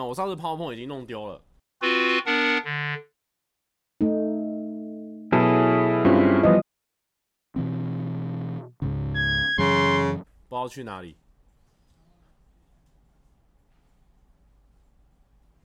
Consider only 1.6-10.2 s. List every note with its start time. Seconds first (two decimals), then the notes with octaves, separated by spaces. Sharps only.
1.82 C4 F4 F#4 B4
2.26 B3 D4 A#4 F#5
2.65 D3
4.01 A3 D#4
5.32 B2 F#3 E4 G#4 A4
6.05 G2 C4 C#4 F4
6.43 E3 F3 G3 B3 D#5
7.56 B2 E3 C4
8.82 C#2 G#2 C#3
9.16 G#6
9.58 F#2 C#3 E3 F#3 C6